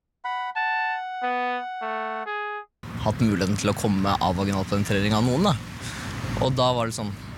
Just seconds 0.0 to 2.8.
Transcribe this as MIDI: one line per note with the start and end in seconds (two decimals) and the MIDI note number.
0.25 0.50 78
0.25 0.50 83
0.56 2.23 78
0.56 0.98 81
1.22 1.59 59
1.82 2.26 57
2.26 2.59 68